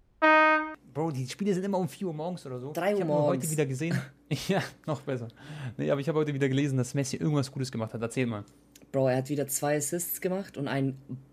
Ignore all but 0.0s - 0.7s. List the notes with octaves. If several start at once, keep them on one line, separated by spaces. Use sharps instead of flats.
D#4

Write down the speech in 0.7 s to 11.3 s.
Bro, die Spiele sind immer um 4 Uhr morgens oder so. 3 Uhr ich morgens. Ich habe heute wieder gesehen. ja, noch besser. Nee, aber ich habe heute wieder gelesen, dass Messi irgendwas Gutes gemacht hat. Erzähl mal. Bro, er hat wieder zwei Assists gemacht und ein